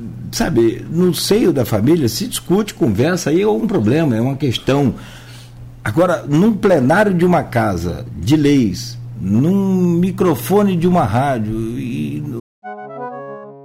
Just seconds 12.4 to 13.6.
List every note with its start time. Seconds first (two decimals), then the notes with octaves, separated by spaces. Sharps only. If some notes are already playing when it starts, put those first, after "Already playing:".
12.65 G#3 F#5
12.77 F#5
12.81 C#3
12.89 E5
12.96 B3 B4
13.11 C#3 C#5
13.27 G#3
13.42 C#3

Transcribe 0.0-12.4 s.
sabe, no seio da família se discute, conversa, aí é um problema, é uma questão. Agora, num plenário de uma casa de leis, num microfone de uma rádio e